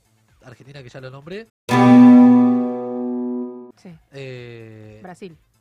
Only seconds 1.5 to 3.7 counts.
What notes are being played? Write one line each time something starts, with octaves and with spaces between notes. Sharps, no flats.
B2 B3 G4